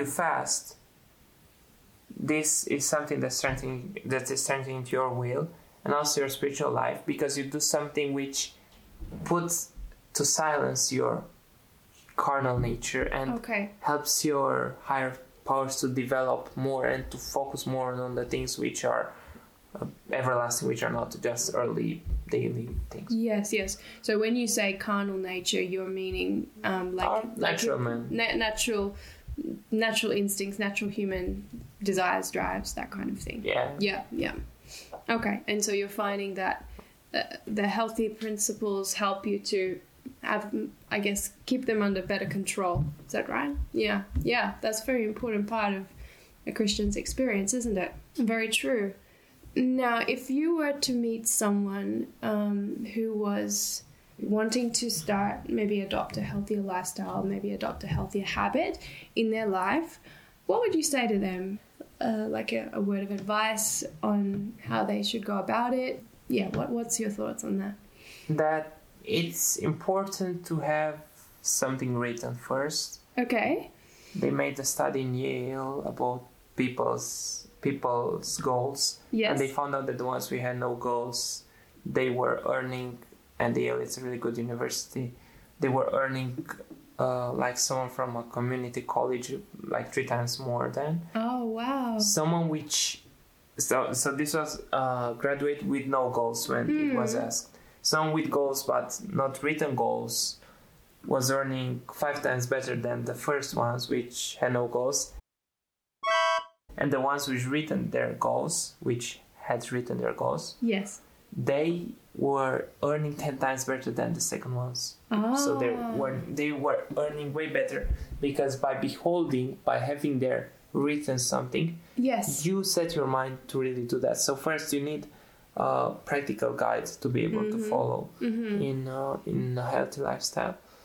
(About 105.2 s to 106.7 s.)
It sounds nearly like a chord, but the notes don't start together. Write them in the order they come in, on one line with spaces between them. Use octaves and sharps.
C#6 E5 G6 B5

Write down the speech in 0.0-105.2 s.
you fast this is something that's strengthening that is strengthening your will and also your spiritual life because you do something which puts to silence your carnal nature and Okay. helps your higher powers to develop more and to focus more on the things which are uh, everlasting, which are not just early daily things. Yes, yes. So when you say carnal nature, you're meaning um, like, Our like natural man. na- natural, natural instincts, natural human desires, drives, that kind of thing. Yeah. Yeah, yeah. Okay, and so you're finding that uh, the healthy principles help you to have, I guess, keep them under better control. Is that right? Yeah, yeah. That's a very important part of a Christian's experience, isn't it? Very true. Now, if you were to meet someone um, who was wanting to start, maybe adopt a healthier lifestyle, maybe adopt a healthier habit in their life, what would you say to them? Uh, like a, a word of advice on how they should go about it? Yeah, what, what's your thoughts on that? That it's important to have something written first. Okay. They made a study in Yale about people's people's goals, Yes. and they found out that the ones who had no goals, they were earning, and Yale is a really good university. They were earning uh, like someone from a community college, like three times more than Oh, wow. someone which. So, so this was uh, graduate with no goals when it was asked. Someone with goals but not written goals was earning five times better than the first ones which had no goals,